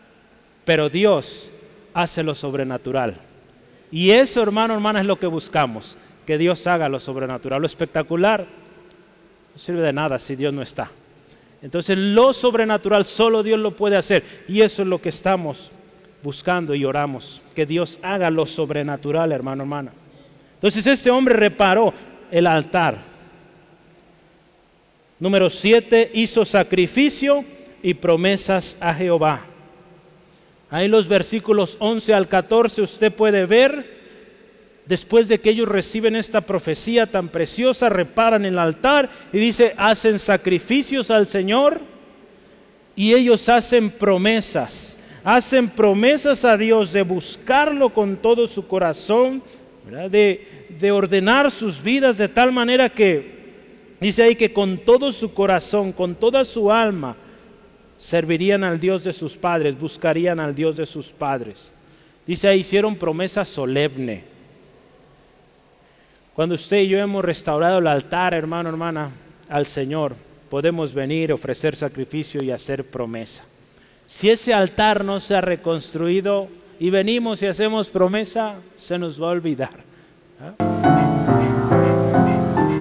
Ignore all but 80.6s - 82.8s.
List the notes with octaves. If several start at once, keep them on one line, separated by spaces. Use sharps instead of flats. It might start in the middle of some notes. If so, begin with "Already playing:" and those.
Already playing: G#2 F3 A3 F5
D2 C#3 E3 A3 F#5
C2 A#2 G3 A#3
A2 E3 G3 C4
F2 C3 F3 G#3 C4 F#5
D#3 G3 A5